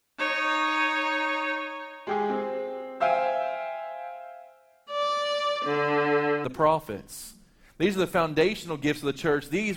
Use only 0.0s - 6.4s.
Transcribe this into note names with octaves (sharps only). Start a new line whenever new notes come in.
D#4 C#5
G#3 G4 G#4
C4
C5 E5 F5 G5 G#5
D5
D3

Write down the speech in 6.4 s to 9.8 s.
the prophets. These are the foundational gifts of the church. These